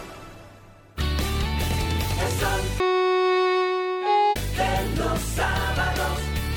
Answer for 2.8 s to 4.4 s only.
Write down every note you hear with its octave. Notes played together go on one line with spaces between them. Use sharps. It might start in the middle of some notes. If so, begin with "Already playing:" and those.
Already playing: F#4
G#4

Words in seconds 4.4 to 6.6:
de los sábados.